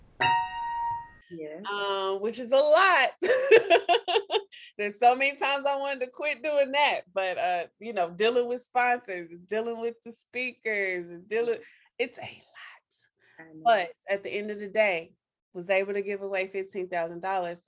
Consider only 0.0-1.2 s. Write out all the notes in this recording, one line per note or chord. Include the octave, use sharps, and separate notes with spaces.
F#5 A#5 A#6 E7 F7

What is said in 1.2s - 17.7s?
Yeah. Um, which is a lot. There's so many times I wanted to quit doing that, but uh, you know, dealing with sponsors, dealing with the speakers, dealing it's a lot. But at the end of the day, was able to give away fifteen thousand dollars.